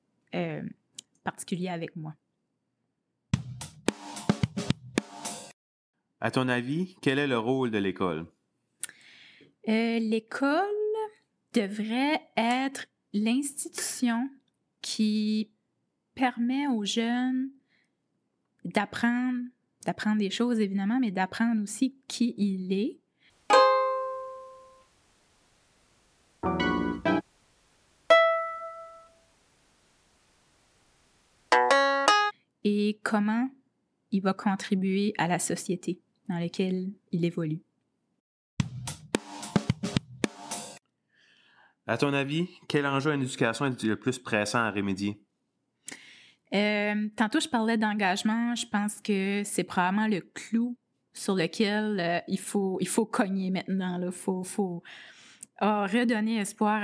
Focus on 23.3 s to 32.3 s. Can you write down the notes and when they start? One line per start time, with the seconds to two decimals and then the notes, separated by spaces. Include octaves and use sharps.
23.50 G#4 C5
26.43 E2 F#3 D6
26.60 A#1 B5 C#6 F#6
27.05 B1 G2 E4 G5 G#5
28.10 E5
31.52 B2
31.71 C#4
32.08 G#4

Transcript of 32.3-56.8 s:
et comment il va contribuer à la société dans laquelle il évolue. À ton avis, quel enjeu en éducation est le plus pressant à remédier? Euh, tantôt, je parlais d'engagement. Je pense que c'est probablement le clou sur lequel euh, il faut il faut cogner maintenant là faut faut ah, redonner espoir